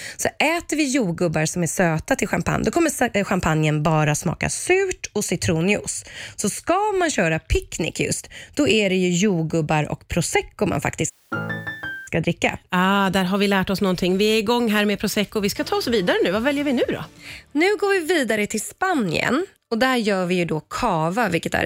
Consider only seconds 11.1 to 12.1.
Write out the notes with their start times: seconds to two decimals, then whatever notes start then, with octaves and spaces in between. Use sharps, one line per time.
11.32 A2 E3 F6
11.50 A6
11.67 A6
11.83 G6